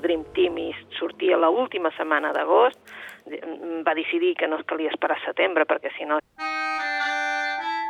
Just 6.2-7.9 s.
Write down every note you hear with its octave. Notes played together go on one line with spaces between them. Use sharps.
D#4 G5
D4
D4
E4 A5